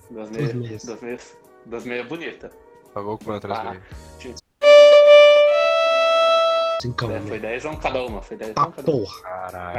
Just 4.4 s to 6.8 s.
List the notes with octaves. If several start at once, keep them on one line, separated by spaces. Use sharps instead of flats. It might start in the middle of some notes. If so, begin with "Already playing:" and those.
D5
D5
E5